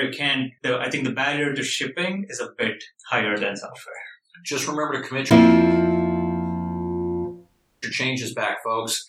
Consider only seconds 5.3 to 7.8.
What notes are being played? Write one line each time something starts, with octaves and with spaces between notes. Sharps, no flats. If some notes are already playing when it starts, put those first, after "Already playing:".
F2 F3 A#3 E4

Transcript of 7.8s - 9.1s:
your changes back, folks.